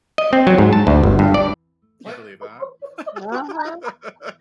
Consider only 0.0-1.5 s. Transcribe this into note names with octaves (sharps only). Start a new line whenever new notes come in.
D#5
C4
F#3
G#2
A5
D2
G1
G2
D5